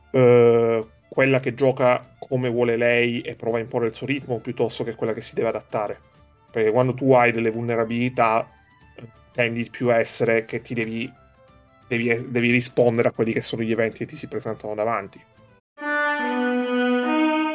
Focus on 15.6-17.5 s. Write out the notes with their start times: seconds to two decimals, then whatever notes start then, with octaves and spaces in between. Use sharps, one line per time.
15.80 D4
16.22 B3
16.63 B3
17.05 D#4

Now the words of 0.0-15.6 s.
eh, quella che gioca come vuole lei e prova a imporre il suo ritmo piuttosto che quella che si deve adattare. Perché quando tu hai delle vulnerabilità tendi più a essere che ti devi, devi, devi rispondere a quelli che sono gli eventi che ti si presentano davanti.